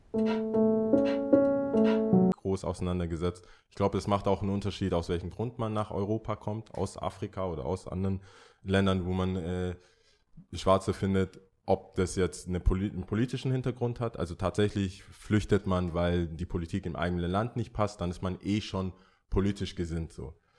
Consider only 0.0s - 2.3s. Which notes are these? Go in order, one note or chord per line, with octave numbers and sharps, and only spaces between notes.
A3
A3
C#4
C#4
A3
F#3